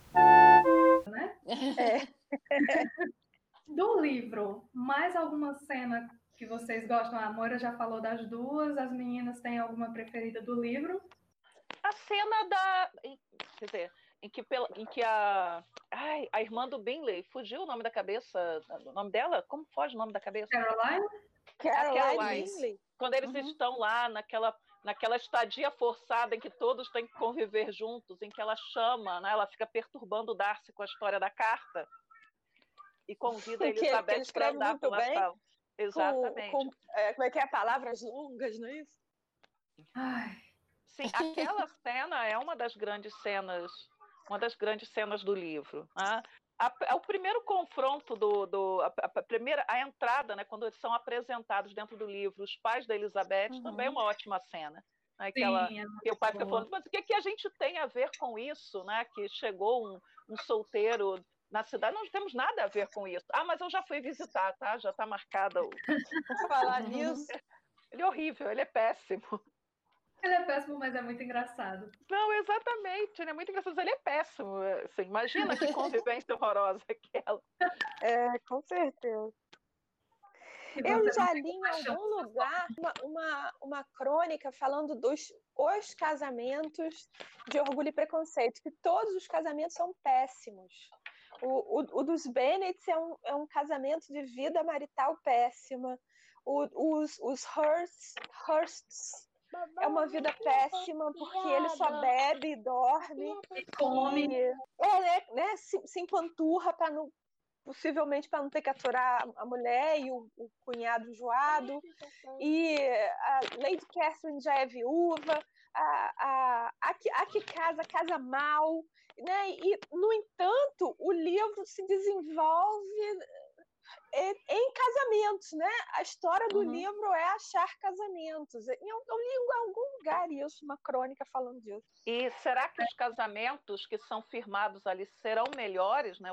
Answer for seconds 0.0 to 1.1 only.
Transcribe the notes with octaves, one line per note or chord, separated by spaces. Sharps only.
D2 F4 F#5 A5
E4 C5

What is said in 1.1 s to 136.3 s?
né? É. do livro, mais alguma cena que vocês gostam? A Moira já falou das duas, as meninas têm alguma preferida do livro? A cena da. Quer dizer, em que, pela, em que a, ai, a irmã do Bingley fugiu o nome da cabeça. O nome dela? Como foge o nome da cabeça? Caroline? Caroline, Caroline. Bingley. Quando eles uhum. estão lá naquela, naquela estadia forçada em que todos têm que conviver juntos, em que ela chama, né, ela fica perturbando o Darcy com a história da carta e convida a Elizabeth para andar pela bem, sala. Exatamente. Com, com, é, como é que é? Palavras longas, não é isso? Ai. Sim, aquela cena é uma das grandes cenas uma das grandes cenas do livro. Né? A, a, o primeiro confronto do, do a, a, primeira a entrada, né, quando eles são apresentados dentro do livro, os pais da Elizabeth, uhum. também é uma ótima cena. Né, que, Sim, ela, é que o pai fica falando, mas o que, que a gente tem a ver com isso, né? Que chegou um, um solteiro na cidade, não temos nada a ver com isso. Ah, mas eu já fui visitar, tá? Já está marcada o. Falar nisso. Ele é horrível, ele é péssimo. Ele é péssimo, mas é muito engraçado. Não, exatamente. Ele é muito engraçado, ele é péssimo. Assim, imagina que convivência horrorosa aquela. É, com certeza. Eu já li em algum lugar uma, uma, uma, crônica falando dos os casamentos de orgulho e preconceito, que todos os casamentos são péssimos. O, o, o dos Bennett é um, é um casamento de vida marital péssima. O, os, os Hursts, Hursts é uma vida péssima porque ele só bebe e dorme. E come é, né, né se, se empanturra para não possivelmente para não ter que aturar a mulher e o, o cunhado joado e a Lady Catherine já é viúva a, a, a, que, a que casa casa mal né e no entanto o livro se desenvolve em casamentos, né? A história do uhum. livro é achar casamentos. Eu, eu li em algum lugar isso, uma crônica falando disso. E será que os casamentos que são firmados ali serão melhores, né?